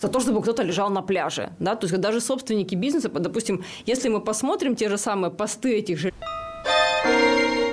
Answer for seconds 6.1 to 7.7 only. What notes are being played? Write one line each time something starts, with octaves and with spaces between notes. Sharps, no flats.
E5 D#6
C5 D#5 F5 A5 A6
B3 C#4 D#4 A#4 C5 C7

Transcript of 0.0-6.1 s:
за то, чтобы кто-то лежал на пляже. Да? То есть даже собственники бизнеса, допустим, если мы посмотрим те же самые посты этих же